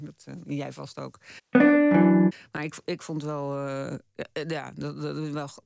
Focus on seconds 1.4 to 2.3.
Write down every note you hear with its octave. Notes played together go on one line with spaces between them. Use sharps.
B3
D4
F#2 E3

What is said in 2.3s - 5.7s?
Maar ik, ik vond wel... eh, ja, dat, dat wel